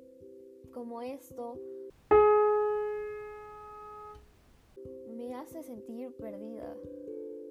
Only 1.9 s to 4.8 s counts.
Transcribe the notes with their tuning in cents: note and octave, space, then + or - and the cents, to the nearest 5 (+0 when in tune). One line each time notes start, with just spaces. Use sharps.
G#4 +20